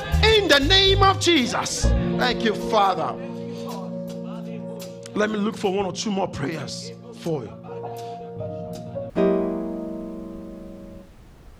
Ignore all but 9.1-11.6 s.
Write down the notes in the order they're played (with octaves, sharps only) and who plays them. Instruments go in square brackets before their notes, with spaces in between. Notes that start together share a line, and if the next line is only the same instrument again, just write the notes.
[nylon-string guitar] F#3 G#3 A#3 E4 G4 D#5